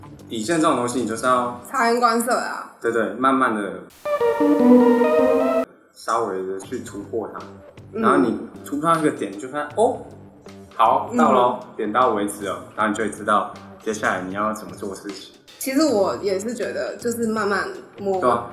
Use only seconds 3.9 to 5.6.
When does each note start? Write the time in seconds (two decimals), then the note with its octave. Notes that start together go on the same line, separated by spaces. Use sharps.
4.06 D5
4.21 A#4
4.40 D4
4.59 B3
4.80 A#4
5.04 D#5
5.19 C4
5.40 E5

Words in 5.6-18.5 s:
稍微的去突破它，嗯然后你突破到一个点，就发现哦，好到喽，点到为止哦，然后你就会知道接下来你要怎么做事情，其实我也是觉得，就是慢慢摸，对吧？